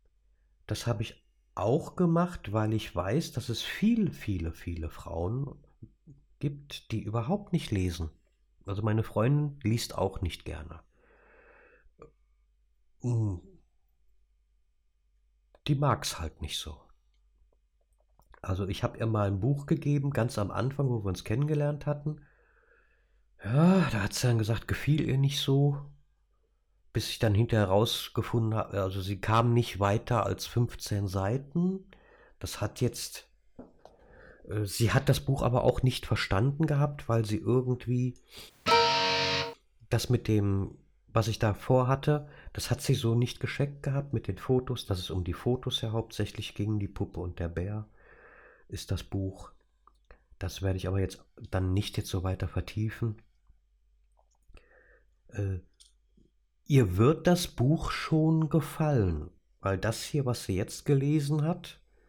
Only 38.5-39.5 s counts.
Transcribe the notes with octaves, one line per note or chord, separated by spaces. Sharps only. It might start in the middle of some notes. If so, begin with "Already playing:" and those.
C#3 A#4 E5 G5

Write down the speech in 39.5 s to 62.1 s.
das mit dem was ich da vorhatte, das hat sie so nicht gescheckt gehabt mit den Fotos, dass es um die Fotos ja hauptsächlich ging, die Puppe und der Bär ist das Buch. Das werde ich aber jetzt dann nicht jetzt so weiter vertiefen. Äh, ihr wird das Buch schon gefallen, weil das hier, was sie jetzt gelesen hat,